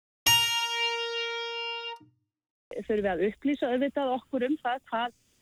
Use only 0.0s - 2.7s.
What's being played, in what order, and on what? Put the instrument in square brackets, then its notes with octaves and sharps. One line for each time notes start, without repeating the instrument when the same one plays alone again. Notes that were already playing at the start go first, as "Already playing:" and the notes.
[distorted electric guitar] A#4 [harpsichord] A#5